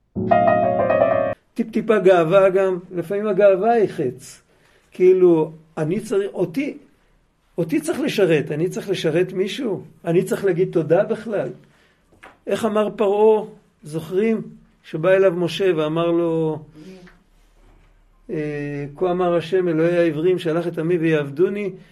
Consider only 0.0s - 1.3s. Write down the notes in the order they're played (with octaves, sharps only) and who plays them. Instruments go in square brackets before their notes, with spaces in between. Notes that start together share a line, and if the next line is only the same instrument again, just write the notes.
[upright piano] B1 A2 F#3
D#5 F5
D#5 F5
C#5 D#5
C5 D5
C#5 D#5
D5 E5
C#5 D#5